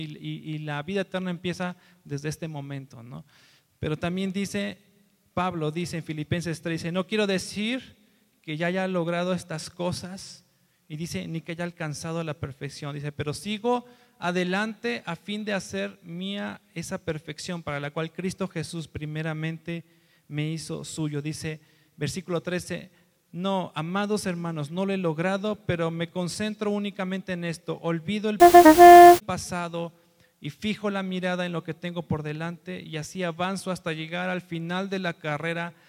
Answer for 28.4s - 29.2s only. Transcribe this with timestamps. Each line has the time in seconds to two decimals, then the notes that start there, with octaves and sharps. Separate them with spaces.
28.41 F4
28.54 F4
28.65 D#4
28.78 F4